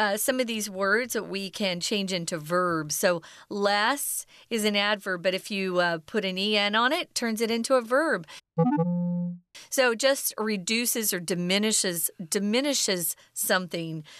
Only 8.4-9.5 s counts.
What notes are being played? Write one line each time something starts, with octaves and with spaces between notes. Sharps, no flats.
E3
B3
D4
E3
F3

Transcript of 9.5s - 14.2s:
So, just reduces or diminishes diminishes something.